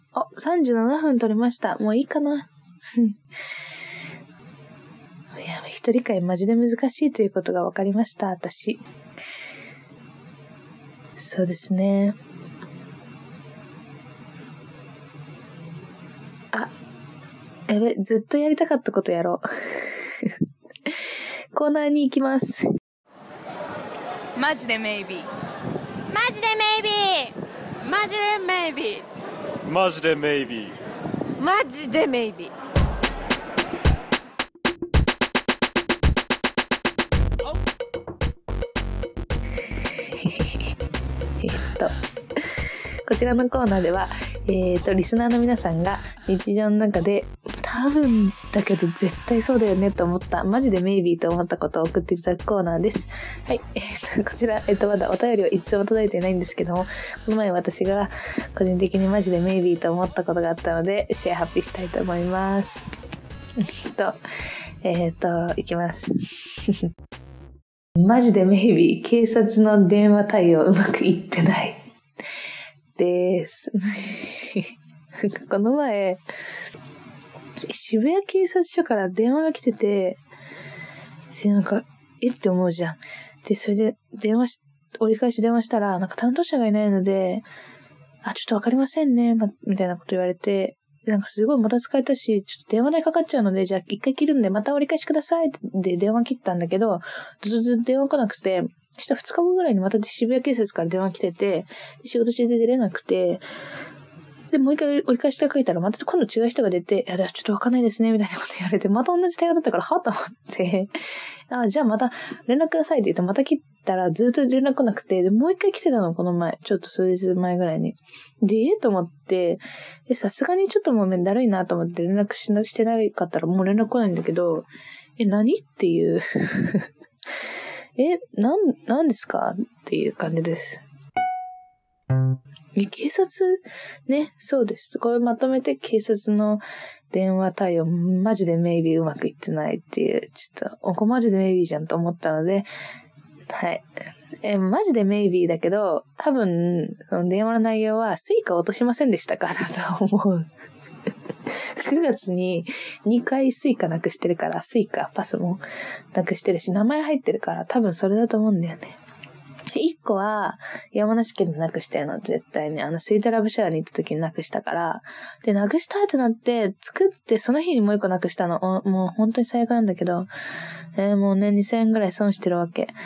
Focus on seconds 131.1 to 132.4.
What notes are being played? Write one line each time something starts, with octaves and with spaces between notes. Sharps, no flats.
F#5
C3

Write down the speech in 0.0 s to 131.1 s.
あ、37分撮りました。もういいかな。いや、一人会マジで難しいということが分かりました、私。そうですね。あ、やべ、ずっとやりたかったことやろう。コーナーに行きます。マジでメイビー。マジでメイビーマジでメイビーマジでメイビーマジでメイビーこちらのコーナーでは、えっ、ー、と、リスナーの皆さんが日常の中で、多分だけど絶対そうだよねと思った、マジでメイビーと思ったことを送っていただくコーナーです。はい。え、ー、と、こちら、えっ、ー、と、まだお便りはいつも届いてないんですけども、この前私が個人的にマジでメイビーと思ったことがあったので、シェアハッピーしたいと思います。え っと、えっ、と、いきます。マジでメイビー、警察の電話対応うまくいってない。です。この前、渋谷警察署から電話が来てて、で、なんか、えっ？て思うじゃん。で、それで電話し、折り返し電話したら、なんか担当者がいないので、あ、ちょっとわかりませんね、ま、みたいなこと言われて、なんかすごいまた使えたし、ちょっと電話代かかっちゃうので、じゃあ一回切るんで、また折り返しくださいって電話切ったんだけど、ずっと電話来なくて、そしたら2日後ぐらいにまた渋谷警察から電話来てて、仕事中で出れなくて、で、もう一回折り返しで書いたら、また今度違う人が出て、いや、ちょっとわかんないですね、みたいなこと言われて、また同じ対応だったから、はと思って、あ、じゃあまた連絡くださいって言って、また切ったらずっと連絡来なくて、で、もう一回来てたの、この前。ちょっと数日前ぐらいに。で、え？と思って、で、さすがにちょっともうめんだるいなと思って連絡しな、してなかったらもう連絡来ないんだけど、え、何？っていう。え、なん、なんですか？っていう感じです。